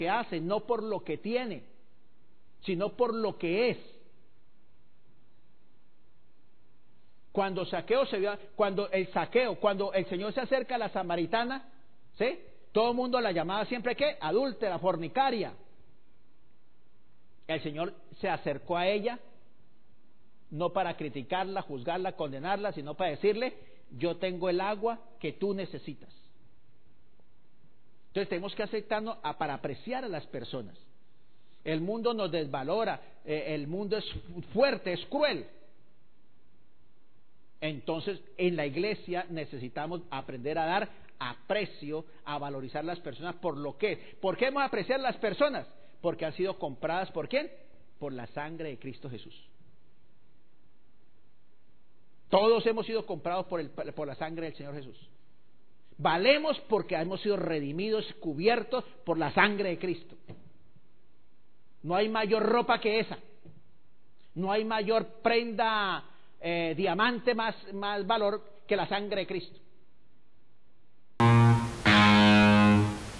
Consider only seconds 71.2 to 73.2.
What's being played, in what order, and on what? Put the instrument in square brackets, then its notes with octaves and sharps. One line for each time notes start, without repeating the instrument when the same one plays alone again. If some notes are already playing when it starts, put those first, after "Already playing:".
Already playing: [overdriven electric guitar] A#2
G#2